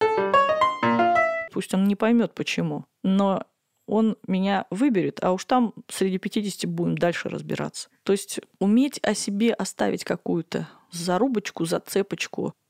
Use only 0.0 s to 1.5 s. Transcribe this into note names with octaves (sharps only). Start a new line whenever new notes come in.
A4
G3
C#5
D#5
C6
A#2
F4
E5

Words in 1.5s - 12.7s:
пусть он не поймет почему, но он меня выберет, а уж там среди 50 будем дальше разбираться. То есть уметь о себе оставить какую-то зарубочку, зацепочку,